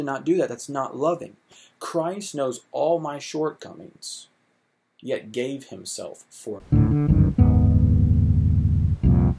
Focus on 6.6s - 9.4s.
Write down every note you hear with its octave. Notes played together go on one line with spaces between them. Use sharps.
D#1 A#1 A2 D3
D3
G1 C#2 F#2 D#3
F#1 D#2 G#2 B3
C2 F2 A#2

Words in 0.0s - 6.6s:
to not do that. That's not loving. Christ knows all my shortcomings, yet gave himself for